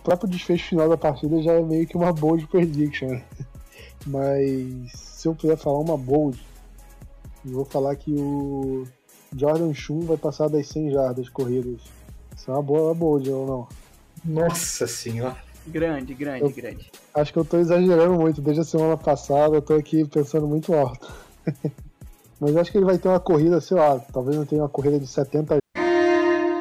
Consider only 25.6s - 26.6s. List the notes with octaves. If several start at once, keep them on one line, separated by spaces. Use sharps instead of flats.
D#4 F4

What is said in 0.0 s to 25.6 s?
próprio desfecho final da partida já é meio que uma bold prediction. Né? Mas se eu puder falar uma bold, eu vou falar que o Jordan Shun vai passar das 100 jardas corridas. Isso é uma boa bold ou não? Nossa senhora! Grande, grande, eu, grande. Acho que eu tô exagerando muito. Desde a semana passada eu tô aqui pensando muito alto. Mas acho que ele vai ter uma corrida, sei lá, talvez não tenha uma corrida de 70